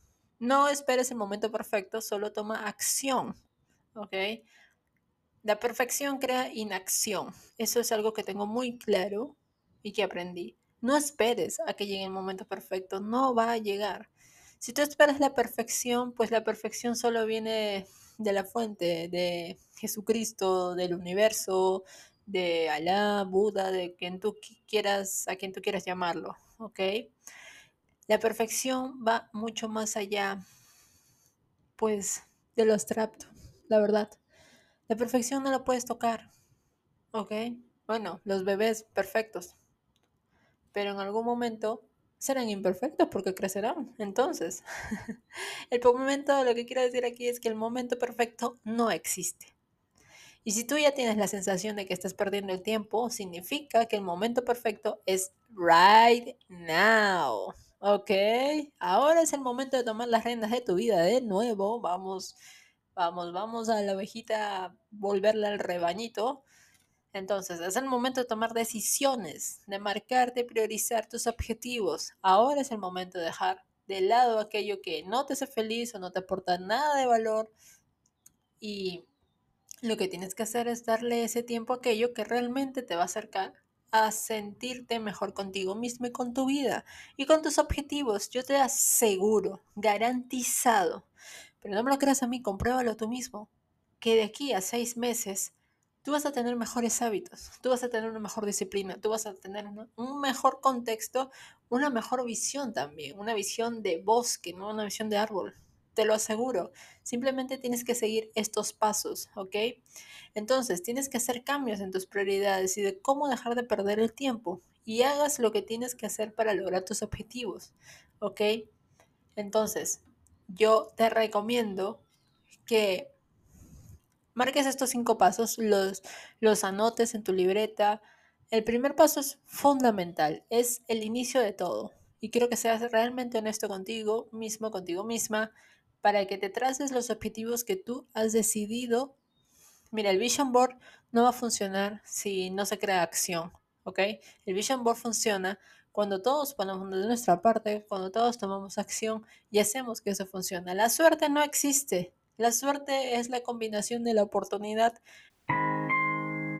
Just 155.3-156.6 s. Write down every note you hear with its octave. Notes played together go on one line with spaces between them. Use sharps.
D#3 G#3 C4 B5
C6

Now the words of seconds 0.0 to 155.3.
No esperes el momento perfecto, solo toma acción. ¿Ok? La perfección crea inacción. Eso es algo que tengo muy claro y que aprendí. No esperes a que llegue el momento perfecto, no va a llegar. Si tú esperas la perfección, pues la perfección solo viene de la fuente, de Jesucristo, del universo, de Alá, Buda, de quien tú quieras, a quien tú quieras llamarlo, ¿ok? La perfección va mucho más allá, pues, de lo abstracto, la verdad. La perfección no la puedes tocar, ¿ok? Bueno, los bebés perfectos, pero en algún momento serán imperfectos porque crecerán. Entonces, el momento, lo que quiero decir aquí es que el momento perfecto no existe. Y si tú ya tienes la sensación de que estás perdiendo el tiempo, significa que el momento perfecto es right now. ¿Ok? Ahora es el momento de tomar las riendas de tu vida de nuevo. Vamos, vamos, vamos a la ovejita, volverla al rebañito entonces, es el momento de tomar decisiones, de marcar, de priorizar tus objetivos. Ahora es el momento de dejar de lado aquello que no te hace feliz o no te aporta nada de valor. Y lo que tienes que hacer es darle ese tiempo a aquello que realmente te va a acercar a sentirte mejor contigo mismo y con tu vida y con tus objetivos. Yo te aseguro, garantizado, pero no me lo creas a mí, compruébalo tú mismo, que de aquí a seis meses tú vas a tener mejores hábitos, tú vas a tener una mejor disciplina, tú vas a tener un mejor contexto, una mejor visión también, una visión de bosque, no una visión de árbol. Te lo aseguro. Simplemente tienes que seguir estos pasos, ¿ok? Entonces, tienes que hacer cambios en tus prioridades y de cómo dejar de perder el tiempo y hagas lo que tienes que hacer para lograr tus objetivos, ¿ok? Entonces, yo te recomiendo que marques estos cinco pasos, los, anotes en tu libreta. El primer paso es fundamental, es el inicio de todo. Y quiero que seas realmente honesto contigo mismo, contigo misma, para que te traces los objetivos que tú has decidido. Mira, el Vision Board no va a funcionar si no se crea acción, ¿ok? El Vision Board funciona Cuando todos ponemos de nuestra parte, cuando todos tomamos acción y hacemos que eso funcione. La suerte no existe. La suerte es la combinación de la oportunidad